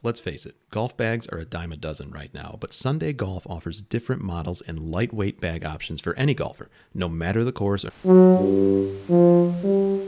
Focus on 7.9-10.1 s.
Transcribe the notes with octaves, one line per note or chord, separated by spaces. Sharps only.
F#3
G2
F3
G3